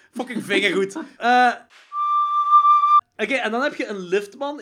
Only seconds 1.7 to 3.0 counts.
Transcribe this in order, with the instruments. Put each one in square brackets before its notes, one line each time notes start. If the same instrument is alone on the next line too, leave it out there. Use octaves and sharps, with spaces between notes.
[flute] D6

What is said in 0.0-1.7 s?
Fucking vingergoed. Eh,